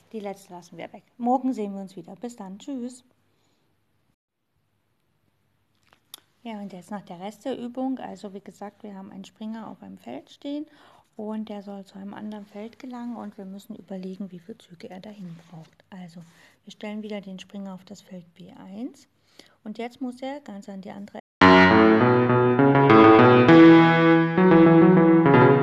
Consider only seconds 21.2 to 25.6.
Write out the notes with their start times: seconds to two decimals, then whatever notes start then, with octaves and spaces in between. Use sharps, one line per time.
21.41 F#2
21.71 A2
22.01 B2
22.29 B2
22.59 C#3
22.75 C#3
22.89 A2
23.04 A2
23.19 B2
23.48 E3
24.37 F#3
24.51 E3
24.66 E3
24.82 F#3
24.97 E3
25.25 C#3
25.34 B2
25.41 C#3